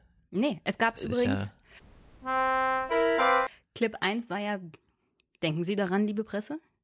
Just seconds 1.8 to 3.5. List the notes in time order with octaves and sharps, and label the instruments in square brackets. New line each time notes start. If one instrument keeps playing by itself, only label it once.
[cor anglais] C4
[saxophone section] E4 A#4
[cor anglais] C4 [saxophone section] B4 D5 F5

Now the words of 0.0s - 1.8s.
Nee, es gab das übrigens, ja